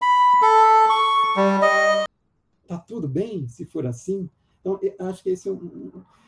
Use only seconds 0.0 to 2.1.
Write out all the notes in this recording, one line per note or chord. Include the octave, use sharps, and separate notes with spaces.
B5
A4
C#6
G3
D#5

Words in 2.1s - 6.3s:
Está tudo bem se for assim? Então, acho que esse é um,